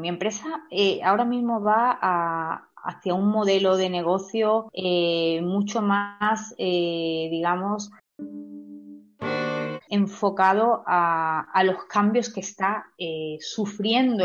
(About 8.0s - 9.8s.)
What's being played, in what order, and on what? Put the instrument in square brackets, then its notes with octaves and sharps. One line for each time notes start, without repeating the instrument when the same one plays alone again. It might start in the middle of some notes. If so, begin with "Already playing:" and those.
[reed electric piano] G#3 D4
[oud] D#3 [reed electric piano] A#3 B3 G4 [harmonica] D4 [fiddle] F#4 C5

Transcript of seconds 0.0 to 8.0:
mi empresa eh, ahora mismo va a, hacia un modelo de negocio eh, mucho más, eh, digamos,